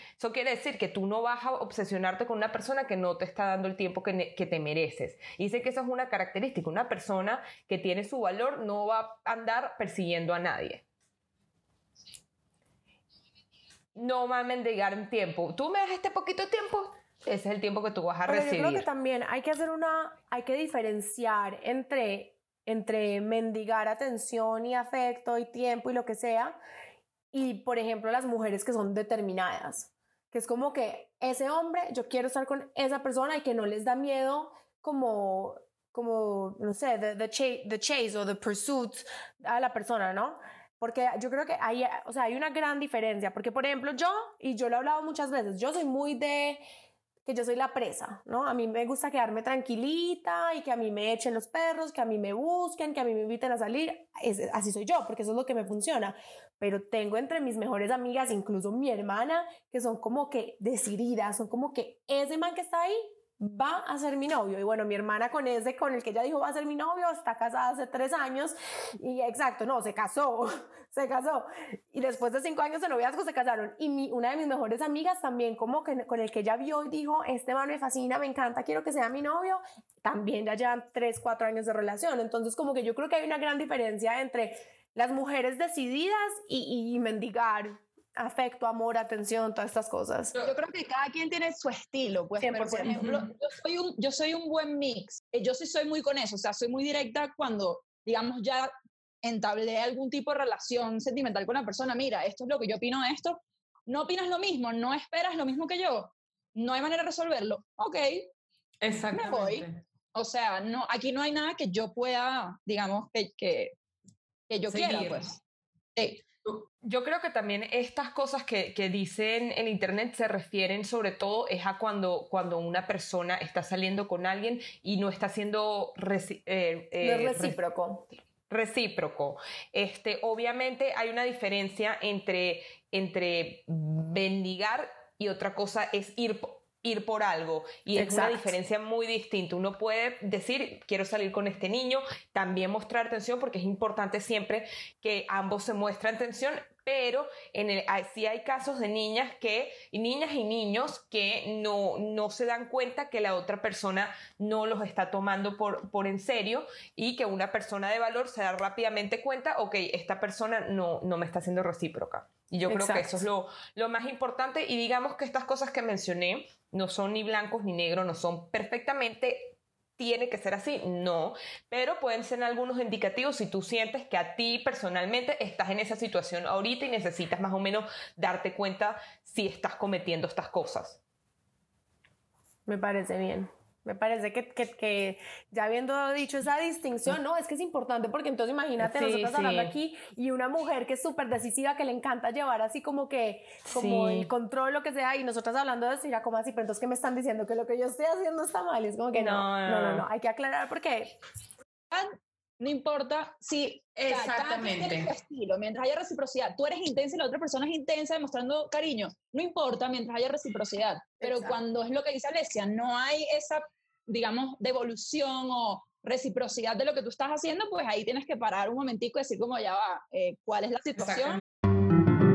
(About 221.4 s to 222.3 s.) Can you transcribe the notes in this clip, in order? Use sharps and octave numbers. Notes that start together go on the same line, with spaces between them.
G2 G3
E3 F#3
A#2 D3 F3
B2 D3 F3 G3